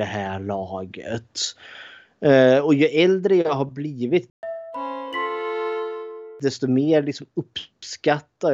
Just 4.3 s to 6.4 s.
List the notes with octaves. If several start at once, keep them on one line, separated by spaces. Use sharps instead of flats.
E5
C#4 C5 B5
F4 A4 C6 B6 F#7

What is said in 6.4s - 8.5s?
desto mer liksom uppskattar